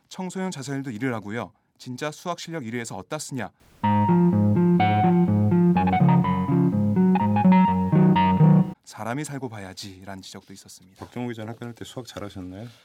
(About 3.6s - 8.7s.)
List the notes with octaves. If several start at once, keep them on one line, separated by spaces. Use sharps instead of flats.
G#2 A#5
F3
G#2
F3
G#2 F#5
F3
G#2
F3
F#2 G#5
G#5
F#5
C#3 F3
A#5
F#2 B5
C#3 F3
G#2
F#3
G#5
G#2 A#5
G#5
F#3
A#5
F#2
D#3 F#3
F#2 A#5
D#3 F#3